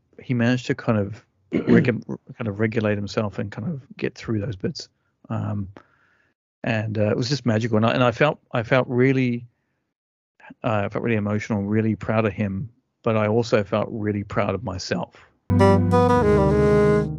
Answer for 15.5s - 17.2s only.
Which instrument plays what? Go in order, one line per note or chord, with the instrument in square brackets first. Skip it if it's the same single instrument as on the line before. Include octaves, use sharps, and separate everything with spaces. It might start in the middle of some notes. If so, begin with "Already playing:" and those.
Already playing: [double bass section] G2 F3 B3
[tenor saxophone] G3
B3
[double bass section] D2 C3 D#3 [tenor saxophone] B3
[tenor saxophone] G#3
G3
G#3